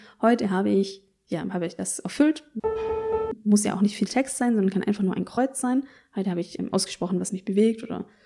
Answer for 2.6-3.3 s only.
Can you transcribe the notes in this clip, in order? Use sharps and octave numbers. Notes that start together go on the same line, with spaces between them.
A4
A4
A4